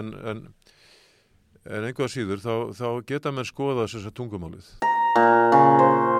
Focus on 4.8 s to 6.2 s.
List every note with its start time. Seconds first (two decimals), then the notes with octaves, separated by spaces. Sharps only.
4.82 A#5
5.16 A#2
5.52 C#3
5.79 C5